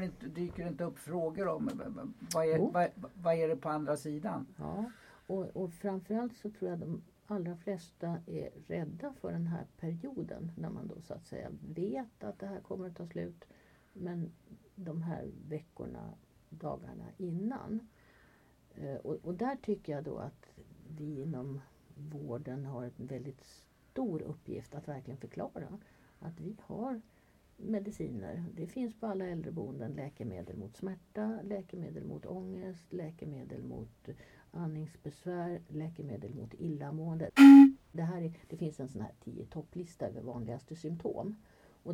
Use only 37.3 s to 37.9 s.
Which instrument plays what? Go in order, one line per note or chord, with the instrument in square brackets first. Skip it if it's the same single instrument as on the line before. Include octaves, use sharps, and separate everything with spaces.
[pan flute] C#4